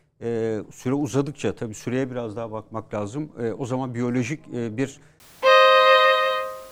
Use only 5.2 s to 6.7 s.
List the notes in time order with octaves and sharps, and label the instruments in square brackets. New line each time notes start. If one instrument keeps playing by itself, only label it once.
[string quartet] C5 D#5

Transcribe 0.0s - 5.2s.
e, süre uzadıkça tabii süreye biraz daha bakmak lazım. E, o zaman biyolojik e, bir